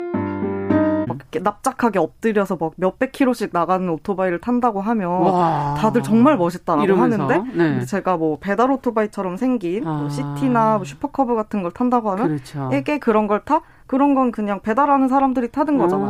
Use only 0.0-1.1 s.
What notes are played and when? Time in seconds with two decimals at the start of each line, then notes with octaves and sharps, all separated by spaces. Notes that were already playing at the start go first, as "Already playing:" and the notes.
Already playing: F4
0.14 G2
0.42 G3
0.70 G2 D#4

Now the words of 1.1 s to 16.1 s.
막 납작하게 엎드려서 막 몇백 킬로씩 나가는 오토바이를 탄다고 하면 와. 다들 정말 멋있다라고 이러면서? 하는데 네. 제가 뭐 배달 오토바이처럼 생긴 뭐 아. 뭐 시티나 뭐 슈퍼커브 같은 걸 탄다고 하면 그렇죠. 이게 그런 걸 타? 그런 건 그냥 배달하는 사람들이 타는 거잖아.